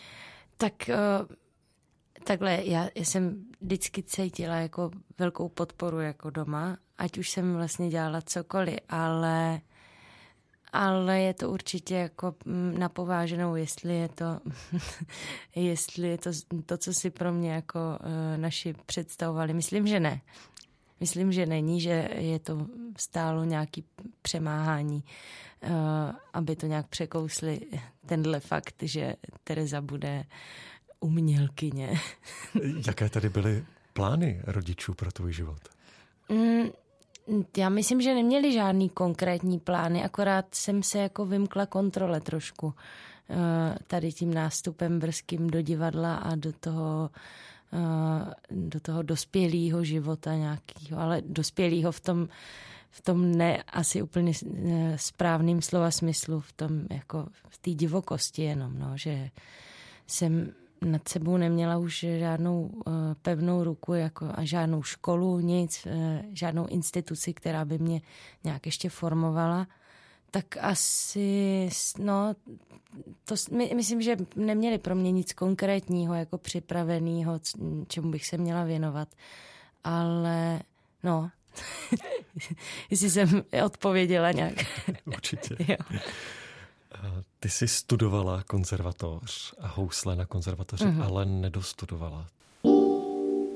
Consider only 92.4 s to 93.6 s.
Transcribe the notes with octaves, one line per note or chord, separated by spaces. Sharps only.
A#3 D4 F#4 G4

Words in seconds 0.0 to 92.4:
tak takhle, já, já jsem vždycky cítila jako velkou podporu jako doma, ať už jsem vlastně dělala cokoliv, ale ale je to určitě jako mm, napováženou, jestli je to, jestli je to to, co si pro mě jako uh, naši představovali. Myslím, že ne. Myslím, že není, že je to stálo nějaký přemáhání, uh, aby to nějak překousli tenhle fakt, že Tereza bude umělkyně. Jaké tady byly plány rodičů pro tvůj život? Mm, já myslím, že neměli žádný konkrétní plány, akorát jsem se jako vymkla kontrole trošku eh, tady tím nástupem brzkým do divadla a do toho eh, do toho dospělého života nějakého, ale dospělého v tom, v tom ne asi úplně eh, správným slova smyslu, v tom jako v té divokosti jenom, no, že jsem nad sebou neměla už žádnou uh, pevnou ruku jako, a žádnou školu, nic, uh, žádnou instituci, která by mě nějak ještě formovala, tak asi, no, to, my, myslím, že neměli pro mě nic konkrétního, jako připraveného, čemu bych se měla věnovat, ale no, jestli jsem odpověděla nějak. Určitě. jo. Ty jsi studovala konzervatoř a housle na konzervatoři, mm-hmm. ale nedostudovala.